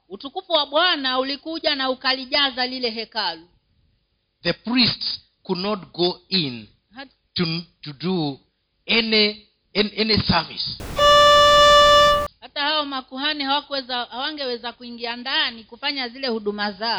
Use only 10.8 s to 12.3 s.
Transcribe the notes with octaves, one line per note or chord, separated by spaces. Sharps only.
D5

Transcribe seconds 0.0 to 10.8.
utukufu wa bwana ulikuja na ukalijaza lile hekalu. The priests could not go in to, to do any, any any service.